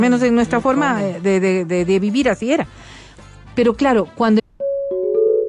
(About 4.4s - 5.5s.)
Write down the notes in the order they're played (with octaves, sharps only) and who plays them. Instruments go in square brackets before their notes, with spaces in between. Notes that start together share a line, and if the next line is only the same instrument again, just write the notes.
[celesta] C#5
F#4
G#4
A4
B4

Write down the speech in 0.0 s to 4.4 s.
menos en nuestra forma de, de, de, de vivir así era. Pero claro, cuando